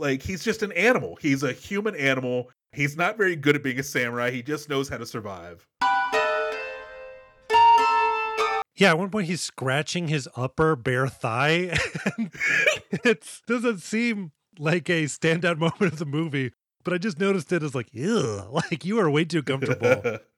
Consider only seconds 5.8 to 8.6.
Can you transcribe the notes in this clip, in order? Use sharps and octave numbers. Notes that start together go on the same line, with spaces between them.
G5 B5 D6 F#6
A4 D#5 F#6
C5
A4 A#5
A4 C6
A4 G5 D6 D#6